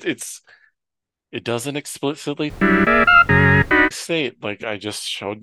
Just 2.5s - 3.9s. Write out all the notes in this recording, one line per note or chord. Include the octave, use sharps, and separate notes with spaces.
F#3 G3 D4 E4
A#3 G#4 D5 E5
F5 E6 F6
F#2 C#3 G#4 A#5
D4 D#4 F#4 B5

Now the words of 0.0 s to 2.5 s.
it's it doesn't explicitly